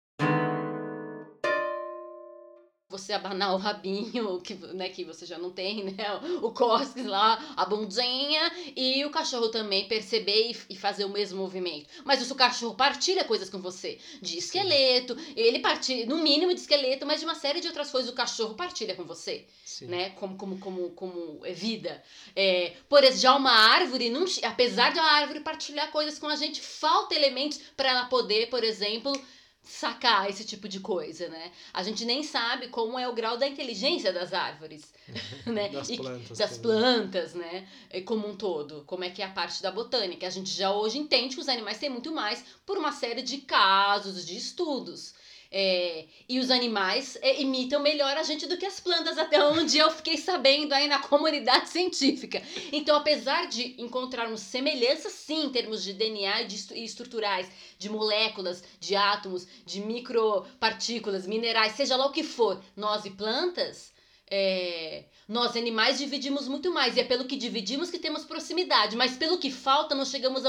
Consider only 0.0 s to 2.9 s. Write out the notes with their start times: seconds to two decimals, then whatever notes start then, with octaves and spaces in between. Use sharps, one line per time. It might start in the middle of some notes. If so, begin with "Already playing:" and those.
0.19 D3 D#3 G#3 A3 B3
1.44 F4 D5 D#5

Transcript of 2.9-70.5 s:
você abanar o rabinho, que, né, que você já não tem, né? O cosques lá, a bundinha, e o cachorro também perceber e, e, fazer o mesmo movimento. Mas o cachorro partilha coisas com você, de esqueleto, ele partilha, no mínimo de esqueleto, mas de uma série de outras coisas o cachorro partilha com você, Sim. né? Como, como, como, como é vida. É, por exemplo, já uma árvore, não, apesar de a árvore partilhar coisas com a gente, falta elementos para ela poder, por exemplo, sacar esse tipo de coisa, né? A gente nem sabe como é o grau da inteligência das árvores, né? Das E- plantas das também. plantas, né? E Como um todo, como é que é a parte da botânica. A gente já hoje entende que os animais têm muito mais por uma série de casos, de estudos. É, e os animais é, imitam melhor a gente do que as plantas, até onde eu fiquei sabendo aí na comunidade científica. Então, apesar de encontrarmos semelhanças, sim, em termos de DNA e, de e estruturais, de moléculas, de átomos, de micropartículas, minerais, seja lá o que for, nós e plantas, é, nós animais dividimos muito mais. E é pelo que dividimos que temos proximidade, mas pelo que falta, não chegamos a